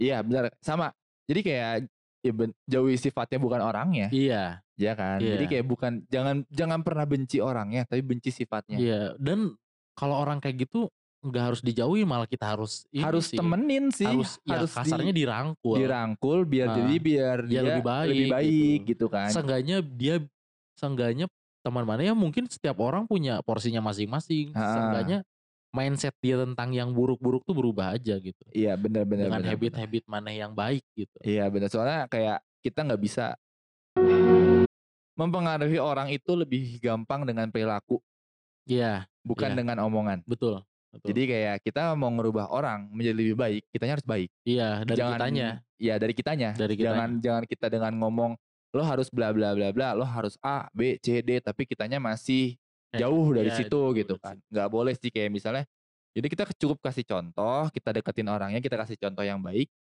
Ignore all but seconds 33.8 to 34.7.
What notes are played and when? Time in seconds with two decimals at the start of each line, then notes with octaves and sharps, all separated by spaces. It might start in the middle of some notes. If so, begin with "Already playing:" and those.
33.96 F#2 F3 A#3 F#4
34.28 F#4